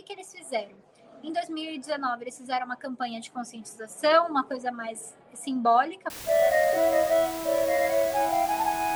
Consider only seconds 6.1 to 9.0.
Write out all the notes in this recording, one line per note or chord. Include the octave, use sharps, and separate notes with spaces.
D5 E5
C#5 F#5
D#5 F5
E4 E5 F#5
D#5 F5
E4 E5 F#5
C#5 D5 E5
D#5 F5
E4 F5
E5 F#5
E4 F#5 G#5
F5 G5
E4 F#5 G#5
A5
F#5 G#5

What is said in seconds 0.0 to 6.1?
que eles fizeram? Em 2019, eles fizeram uma campanha de conscientização, uma coisa mais simbólica,